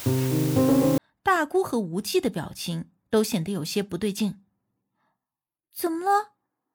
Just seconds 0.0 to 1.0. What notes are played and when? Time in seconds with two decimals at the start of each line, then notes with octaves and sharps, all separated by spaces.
0.06 C3
0.31 D#3
0.56 C3 C4
0.68 C#4
0.81 D#3 C4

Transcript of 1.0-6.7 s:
大姑和无忌的表情都显得有些不对劲。怎么了？